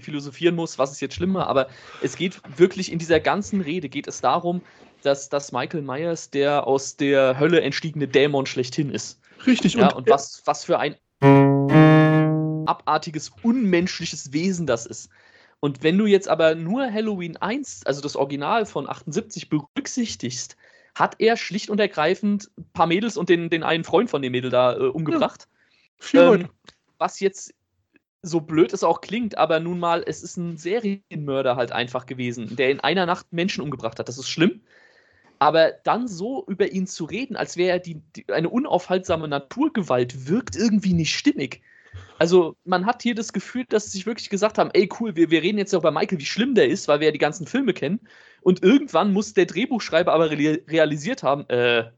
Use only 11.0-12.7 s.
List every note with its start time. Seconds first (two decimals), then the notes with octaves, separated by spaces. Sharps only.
11.22 C#3
11.71 D#3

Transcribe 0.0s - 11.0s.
philosophieren muss, was ist jetzt schlimmer, aber es geht wirklich in dieser ganzen Rede geht es darum, dass, dass Michael Myers der aus der Hölle entstiegene Dämon schlechthin ist. Richtig. Ja, und, und was, was für ein